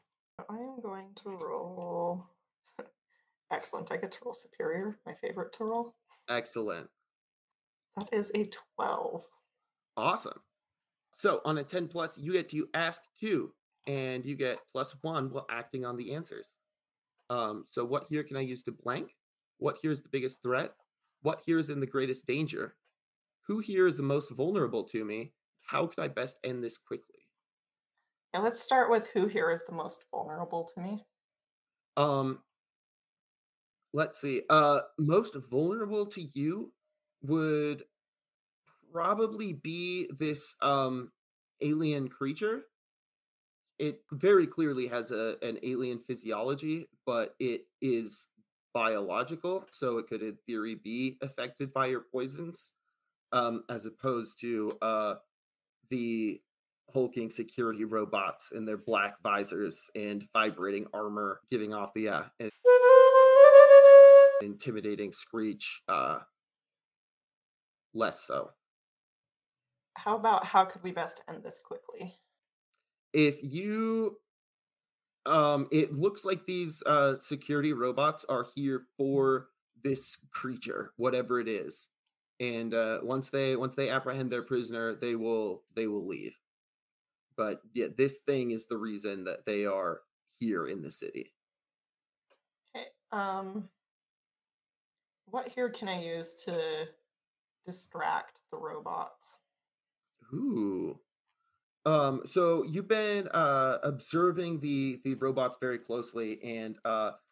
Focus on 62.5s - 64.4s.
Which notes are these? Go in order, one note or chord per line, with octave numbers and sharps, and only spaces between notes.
B4
B4
C5
C5
C#5
D5
C#5
D5
C#5
C#5